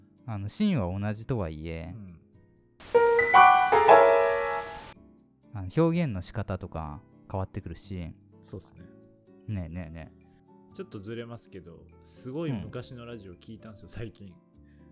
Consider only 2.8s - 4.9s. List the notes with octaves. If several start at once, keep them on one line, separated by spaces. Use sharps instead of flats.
A#4
B6
F#5 G5 B5 C#6 D6 F#6
G#4 A4 F5 A#5
A#4 C#5 E5 G#5 A5 B5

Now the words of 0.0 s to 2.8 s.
あの、シーンは同じとはいえう、ん